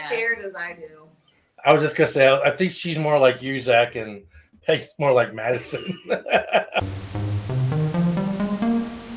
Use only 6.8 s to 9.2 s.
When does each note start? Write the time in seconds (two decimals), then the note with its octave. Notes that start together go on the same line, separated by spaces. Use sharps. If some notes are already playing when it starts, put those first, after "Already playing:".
6.81 G2
7.15 G#2
7.49 C3
7.72 D#3
7.94 F3
8.17 G3
8.40 G#3
8.62 A#3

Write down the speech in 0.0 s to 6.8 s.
scared as I do. I was just gonna say I I think she's more like you, Zach, and Peggy's more like Madison.